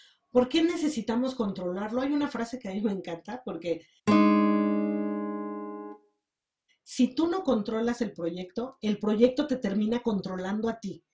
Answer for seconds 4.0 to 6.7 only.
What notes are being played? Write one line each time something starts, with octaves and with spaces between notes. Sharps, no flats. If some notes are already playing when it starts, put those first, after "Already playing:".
G#3 D4 D#4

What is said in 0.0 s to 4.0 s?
¿Por qué necesitamos controlarlo? Hay una frase que a mí me encanta, porque